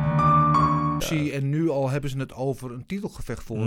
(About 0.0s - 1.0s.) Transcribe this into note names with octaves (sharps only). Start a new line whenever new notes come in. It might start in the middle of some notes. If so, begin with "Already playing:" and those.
Already playing: D#2 D3
D6
C#6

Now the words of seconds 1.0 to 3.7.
Zo. En nu al hebben ze het over een titelgevecht voor hem.